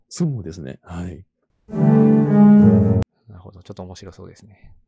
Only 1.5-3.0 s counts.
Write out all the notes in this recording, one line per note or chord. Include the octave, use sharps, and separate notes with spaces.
D3 E3 G3 A3
G#3
F#2 A2